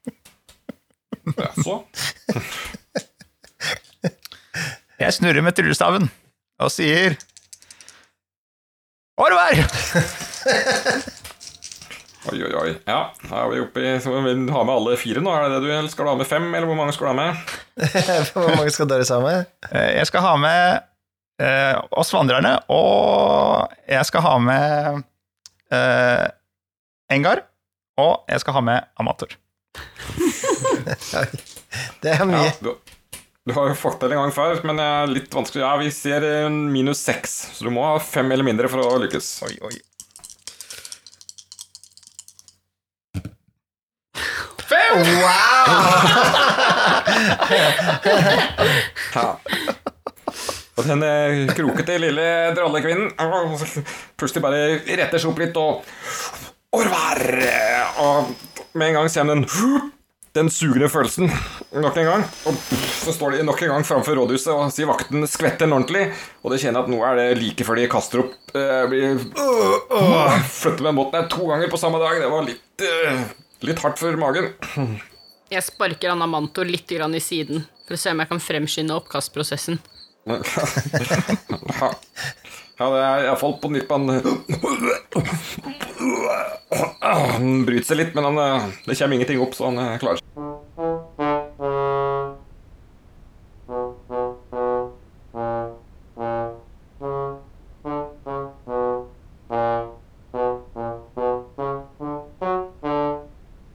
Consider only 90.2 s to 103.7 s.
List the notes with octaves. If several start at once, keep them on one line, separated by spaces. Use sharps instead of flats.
D3
E3
D3
C#3
B2
B2
B2
A#2
A#2
C#3
D3
C#3
B2
A#2
B2
A#2
B2
C#3
D3
F#3
D3